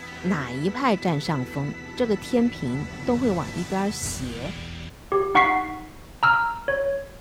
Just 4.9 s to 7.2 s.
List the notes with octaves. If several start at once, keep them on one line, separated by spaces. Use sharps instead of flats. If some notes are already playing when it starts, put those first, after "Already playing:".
G4
D#4 F#5 C#6 B6 C7
A#5 E6 F6
C#5